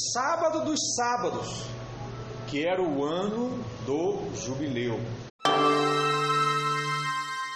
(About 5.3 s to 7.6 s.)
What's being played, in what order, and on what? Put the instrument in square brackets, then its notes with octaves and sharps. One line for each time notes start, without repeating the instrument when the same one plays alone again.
[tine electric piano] D3 [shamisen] G4 [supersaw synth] C6 G6 A#6 [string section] E6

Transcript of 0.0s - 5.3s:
sábado dos sábados, que era o ano do jubileu.